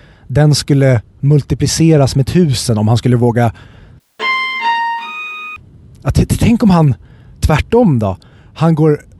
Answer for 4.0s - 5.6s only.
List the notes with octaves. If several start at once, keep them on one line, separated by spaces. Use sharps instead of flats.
C6
A#5
D#6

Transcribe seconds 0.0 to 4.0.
den skulle multipliceras med tusen om han skulle våga...